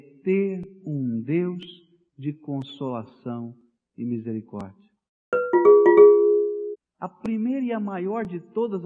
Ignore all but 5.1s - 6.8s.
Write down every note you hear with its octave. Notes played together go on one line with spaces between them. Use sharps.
B4
F4
G#4
F4
G#4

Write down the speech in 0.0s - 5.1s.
ter um Deus de consolação e misericórdia.